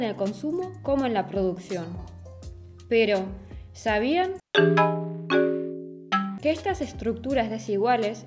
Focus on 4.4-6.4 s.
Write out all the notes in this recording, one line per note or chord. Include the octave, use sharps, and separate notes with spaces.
E3 D4 G4 G#4
D#5 G#5 B5 E6 G#6
C#4 F#4 G#4 D5
G3 G5 E6 G#6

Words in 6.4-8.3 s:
que estas estructuras desiguales